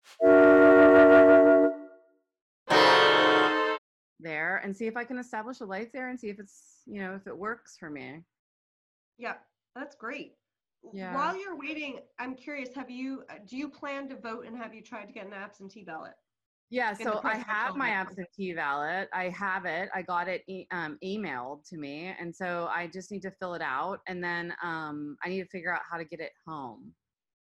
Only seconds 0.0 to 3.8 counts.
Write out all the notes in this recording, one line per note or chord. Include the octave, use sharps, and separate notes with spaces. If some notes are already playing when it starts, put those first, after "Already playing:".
D4 F#4 A#4 E5
A#2 C#3 F#3 D#4 A4 C5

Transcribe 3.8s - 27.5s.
there and see if I can establish a life there and see if it's, you know, if it works for me. Yeah, that's great. Yeah. While you're waiting, I'm curious, have you, uh, do you plan to vote and have you tried to get an absentee ballot? Yeah, so I have my absentee ballot. I have it. I got it e- um, emailed to me, and so I just need to fill it out, and then um, I need to figure out how to get it home,